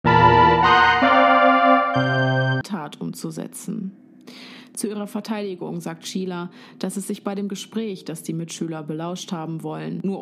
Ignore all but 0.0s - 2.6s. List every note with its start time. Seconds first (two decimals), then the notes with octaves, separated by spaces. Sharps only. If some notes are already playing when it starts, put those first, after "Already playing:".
0.04 E2 A#2 A#4 A5 B5
0.63 F#5 A#5 C6 D#6 F#6 G6
1.02 C4 D5 F5
1.94 C3 G6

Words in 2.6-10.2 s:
Tat umzusetzen. Zu ihrer Verteidigung sagt Sheila, dass es sich bei dem Gespräch, das die Mitschüler belauscht haben wollen, nur